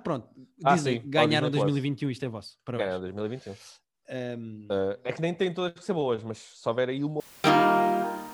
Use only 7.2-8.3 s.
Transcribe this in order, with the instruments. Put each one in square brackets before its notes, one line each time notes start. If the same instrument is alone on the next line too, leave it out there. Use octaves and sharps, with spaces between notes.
[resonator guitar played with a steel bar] G3 A#3 D#4 F4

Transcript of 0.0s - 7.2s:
Pronto. Ah, Disney, sim, ganharam ao Disney Plus. 2021, isto é vosso. Parabéns. 2021. Um, Uh, é que nem tem todas que ser boas, mas se houver aí uma